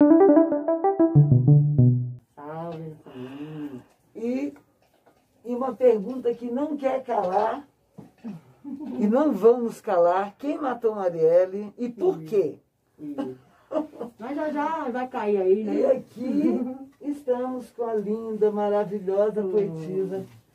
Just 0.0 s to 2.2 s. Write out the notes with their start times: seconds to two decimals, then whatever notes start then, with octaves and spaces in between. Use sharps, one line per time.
0.01 D4
0.10 E4
0.20 G4
0.29 D4
0.36 E4
0.52 D4
0.68 E4
0.84 G4
1.00 E4
1.15 D3
1.31 B2
1.48 D3
1.79 B2